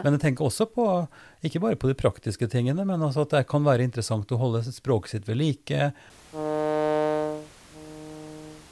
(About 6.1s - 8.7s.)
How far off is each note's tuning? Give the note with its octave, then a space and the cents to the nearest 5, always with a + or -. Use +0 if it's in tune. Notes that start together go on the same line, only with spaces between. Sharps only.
D#3 -35
D#3 -15